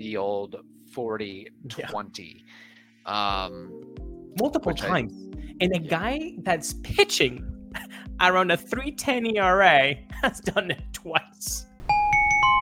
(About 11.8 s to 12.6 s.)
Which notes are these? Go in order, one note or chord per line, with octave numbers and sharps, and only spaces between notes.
G#5
C#7
C#7
C6